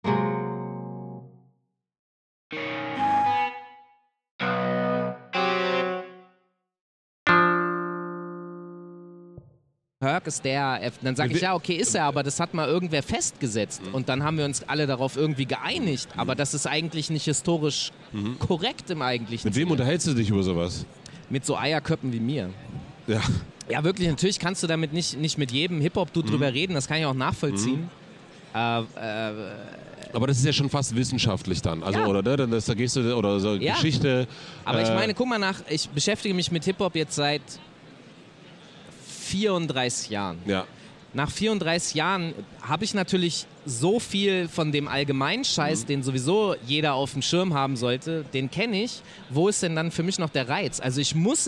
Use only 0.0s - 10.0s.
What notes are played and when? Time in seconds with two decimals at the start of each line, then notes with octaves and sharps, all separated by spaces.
0.04 C3 F#3 G#3 A#3
2.53 D#3 C#4
2.97 G#2 C3 G#5
3.26 B3
4.41 B1 B3
5.35 F#3 C4 G4
7.27 F3 D4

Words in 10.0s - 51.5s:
Herc ist der. Dann sage ich, ja, okay, ist er, aber das hat mal irgendwer festgesetzt. Und dann haben wir uns alle darauf irgendwie geeinigt. Aber das ist eigentlich nicht historisch korrekt im eigentlichen Mit wem Sinne. unterhältst du dich über sowas? Mit so Eierköppen wie mir. Ja. Ja, wirklich, natürlich kannst du damit nicht, nicht mit jedem Hip-Hop-Dude Mhm. drüber reden, das kann ich auch nachvollziehen. Äh, äh, Aber das ist ja schon fast wissenschaftlich dann. Also, Ja. oder, ne? Dann das, da gehst du, oder so Ja. Geschichte. aber ich äh, meine, guck mal nach, ich beschäftige mich mit Hip-Hop jetzt seit 34 Jahren. Ja. Nach 34 Jahren habe ich natürlich so viel von dem allgemeinen Mhm. Scheiß, den sowieso jeder auf dem Schirm haben sollte, den kenne ich. Wo ist denn dann für mich noch der Reiz? Also ich muss